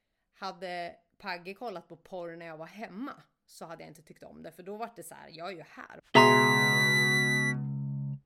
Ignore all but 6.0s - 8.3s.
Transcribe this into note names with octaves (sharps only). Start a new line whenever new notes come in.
C#2 B2 G#4 E5 A#5 C6 B6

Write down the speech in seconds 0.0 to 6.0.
hade Pagge kollat på porr när jag var hemma så hade jag inte tyckt om det. För då var det så här, jag är ju här.